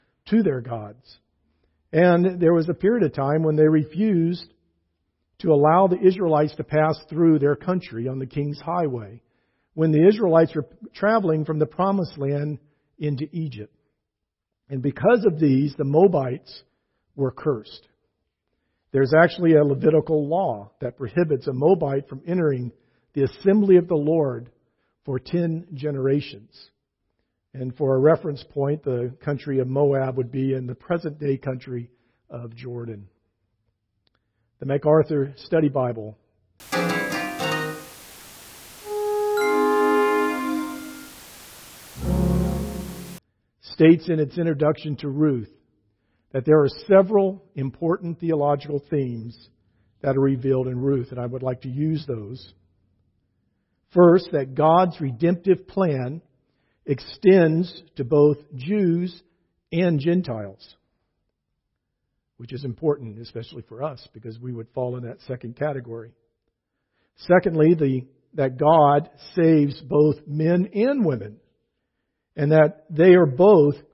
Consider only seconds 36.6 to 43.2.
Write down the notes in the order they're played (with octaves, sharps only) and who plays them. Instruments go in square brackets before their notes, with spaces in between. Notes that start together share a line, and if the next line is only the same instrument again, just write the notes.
[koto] E3 F3 C4 D4 G4 G#4
G3 E4
D#4 F4 G4
D#3 C4 D#4 F#4 A#5
D#4 D#5
[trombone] G#4
[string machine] C4 D#4 D6 [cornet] F4 [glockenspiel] F6 C7
[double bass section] C#2 C#3 F3 F#3 G#3 A#3